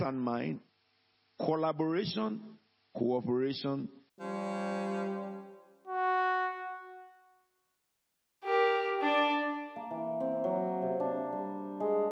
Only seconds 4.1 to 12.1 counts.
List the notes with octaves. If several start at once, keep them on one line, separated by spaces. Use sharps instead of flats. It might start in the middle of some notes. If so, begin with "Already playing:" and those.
F3 G3 C#4
F#4
G4 A#4
D4 D5
A#3
E3
C4
F#3
C3
D4
G3
G#3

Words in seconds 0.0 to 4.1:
and mind, collaboration, cooperation,